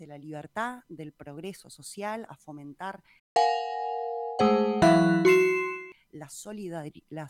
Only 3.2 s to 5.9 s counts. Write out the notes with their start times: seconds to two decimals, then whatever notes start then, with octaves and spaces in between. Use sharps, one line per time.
3.36 A#4 F5 F#5 G#5
4.39 G#3 A3 G#4 C5 F#5
4.82 E3 F#3 E4 E5 F5 F#6
5.25 F#4 C6 C7 E7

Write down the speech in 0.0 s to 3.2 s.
de la libertad, del progreso social, a fomentar